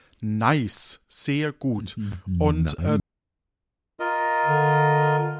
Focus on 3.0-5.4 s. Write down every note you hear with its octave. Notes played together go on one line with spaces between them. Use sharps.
F4 A#4 D#5
D3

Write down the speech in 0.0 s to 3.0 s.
Nice, sehr gut. Und äh, Nice.